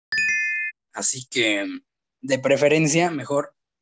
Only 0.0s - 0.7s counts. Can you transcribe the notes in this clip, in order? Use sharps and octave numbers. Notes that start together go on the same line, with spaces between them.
A6
D#7
A6
C7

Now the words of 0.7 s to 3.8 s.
Así que, de preferencia, mejor